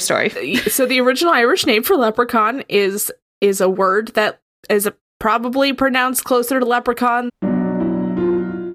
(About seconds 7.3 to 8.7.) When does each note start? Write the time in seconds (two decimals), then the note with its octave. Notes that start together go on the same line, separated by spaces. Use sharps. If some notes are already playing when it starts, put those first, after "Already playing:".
7.42 B2 F#3 D4
7.80 E4
8.17 F4